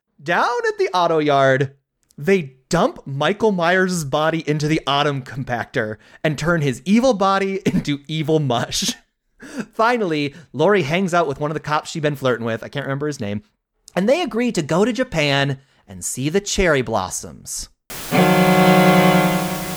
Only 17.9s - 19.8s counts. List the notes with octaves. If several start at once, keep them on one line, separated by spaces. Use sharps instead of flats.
D#3 F3 F#3